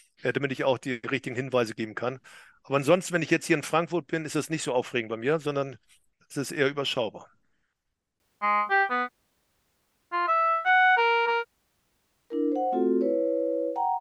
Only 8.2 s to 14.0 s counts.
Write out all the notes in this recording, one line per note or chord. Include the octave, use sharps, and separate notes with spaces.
G#3
G4
B3
F4
E5
F#5
A#4
A#4
D4 E4 A#4
C5 F#5
A3 C4 F4 F#4 A4
E4 B4 C#5
F#5 G5 A#5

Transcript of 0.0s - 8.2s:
äh, damit ich auch die richtigen Hinweise geben kann. Aber ansonsten, wenn ich jetzt hier in Frankfurt bin, ist das nicht so aufregend bei mir, sondern es ist eher überschaubar.